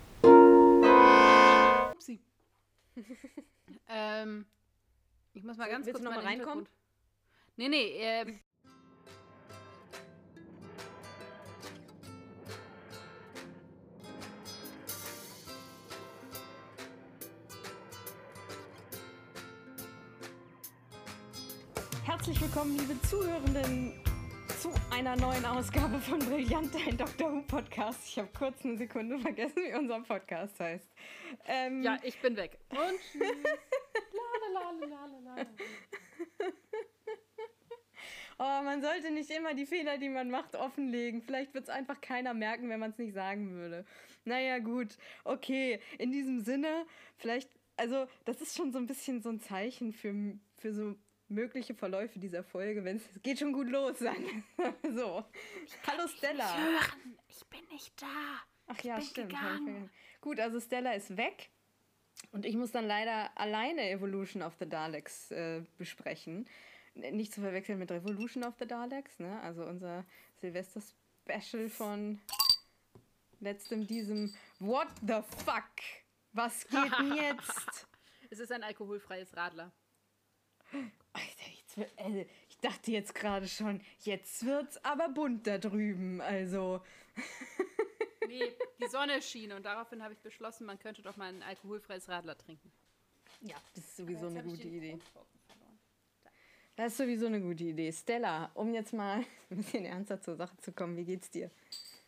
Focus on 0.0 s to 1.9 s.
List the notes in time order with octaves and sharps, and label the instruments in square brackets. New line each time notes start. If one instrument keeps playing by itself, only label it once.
[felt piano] C#4 F4 [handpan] A#4
[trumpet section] A3 B3 C5 [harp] B4 D#5 E5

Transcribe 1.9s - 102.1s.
Upsi. ähm, ich muss mal ganz Willst kurz du noch mal meinen reinkommen? Nee, nee, äh, Herzlich willkommen, liebe Zuhörenden, zu einer neuen Ausgabe von Brillant, ein Dr. Who Podcast. Ich habe kurz eine Sekunde vergessen, wie unser Podcast heißt. Ähm, ja, ich bin weg. Und tschüss. Oh, man sollte nicht immer die Fehler, die man macht, offenlegen. Vielleicht wird es einfach keiner merken, wenn man es nicht sagen würde. Naja, gut. Okay, in diesem Sinne, vielleicht, also, das ist schon so ein bisschen so ein Zeichen für, für so mögliche Verläufe dieser Folge, wenn es geht schon gut los, wir so. Hallo Stella. Ich bin nicht da. Ach ich ja, bin stimmt. Gut, also Stella ist weg. Und ich muss dann leider alleine Evolution of the Daleks äh, besprechen. Nicht zu verwechseln mit Revolution of the Daleks, ne? Also unser Silvester-Special von letztem diesem What the fuck? Was geht denn jetzt? Es ist ein alkoholfreies Radler. Alter, jetzt wird, also, ich dachte jetzt gerade schon, jetzt wird's aber bunt da drüben. Also, Nee, die Sonne schien und daraufhin habe ich beschlossen, man könnte doch mal ein alkoholfreies Radler trinken. ja, das ist sowieso eine gute Idee. Das ist sowieso eine gute Idee. Stella, um jetzt mal ein bisschen ernster zur Sache zu kommen, wie geht's dir?